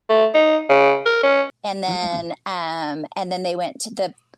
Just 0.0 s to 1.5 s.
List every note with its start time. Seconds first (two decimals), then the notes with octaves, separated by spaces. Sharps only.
0.10 A3
0.34 D#4
0.69 C#3
1.06 A#4
1.23 C#4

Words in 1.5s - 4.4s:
And then, mm. um, and then they went to the,